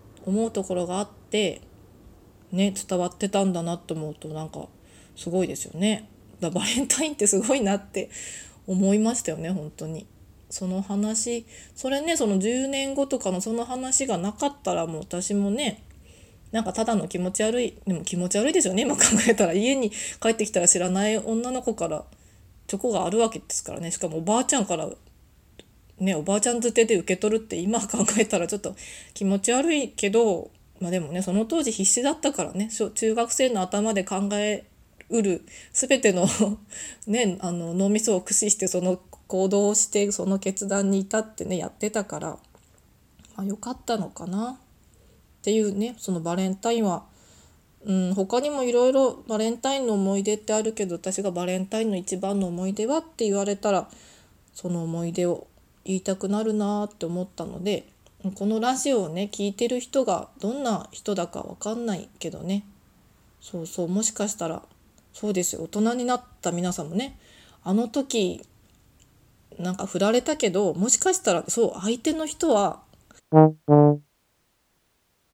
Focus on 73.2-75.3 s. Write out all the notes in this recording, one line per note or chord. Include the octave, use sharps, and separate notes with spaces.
D#3
D3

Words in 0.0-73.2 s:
う思うところがあってね伝わってたんだなと思うとなんかすごいですよね。だバレンタインってすごいなって思いましたよね本当に。その話それねその10年後とかのその話がなかったらもう私もね なんかただの気持ち悪いでも気持ち悪いですよね。今考えたら。家に帰ってきたら知らない女の子からチョコがあるわけですからね。しかもおばあちゃんからねおばあちゃんづてで受け取るって今考えたらちょっと気持ち悪いけどまあでもねその当時必死だったからね。中学生の頭で考えうる全てのねあの脳みそを駆使してその行動してその決断に至ってねやってたからまあ良かったのかな。っていうねそのバレンタインはうん、他にもいろいろバレンタインの思い出ってあるけど私がバレンタインの一番の思い出はって言われたらその思い出を言いたくなるなって思ったのでこのラジオをね聞いてる人がどんな人だか分かんないけどねそうそうもしかしたらそうですよ大人になった皆さんもねあの時なんか振られたけどもしかしたらそう相手の人は